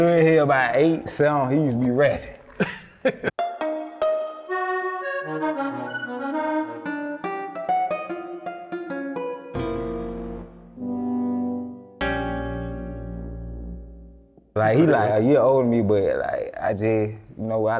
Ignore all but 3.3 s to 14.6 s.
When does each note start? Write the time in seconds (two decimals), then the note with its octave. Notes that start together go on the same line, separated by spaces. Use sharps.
3.39 F5
3.61 D#4
4.02 D#5
4.50 F#4
4.82 F#4
5.03 C#5
5.24 D#3
5.40 D#4
5.56 C#4
5.69 B2
5.88 F#6
6.06 B3
6.18 C#4
6.32 D#4
6.63 A#2
6.86 D4
7.24 G4
7.55 E5
7.69 F#5
7.91 D#5
8.09 F4
8.46 F5
8.72 F4
8.90 C#4
9.16 B4
9.55 F#1 F2 B2 F3 A#3 C4 E4
10.78 G2 B2 G3 B3
12.01 A#1 G3 C#4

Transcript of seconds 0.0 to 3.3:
Little here about eight, seven, he used to be rapping.